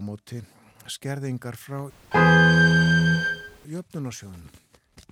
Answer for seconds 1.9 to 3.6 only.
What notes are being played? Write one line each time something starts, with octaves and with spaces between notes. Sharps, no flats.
E2 G#4 B4 C5 G6